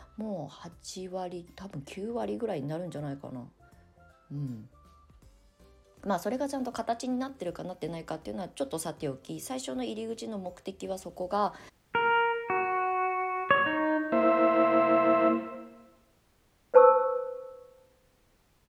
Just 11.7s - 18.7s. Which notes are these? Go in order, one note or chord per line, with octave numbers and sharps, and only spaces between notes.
A#4
F#4
C#5
D#4
A#3 E4 C5 E5
B4 C5 A5 C#6 E6